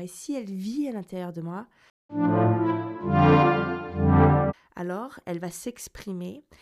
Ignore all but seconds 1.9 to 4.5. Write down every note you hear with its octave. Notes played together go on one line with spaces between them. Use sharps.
A2 F3 D4
E4
F2 D3 G3 F4
F2 D3 G3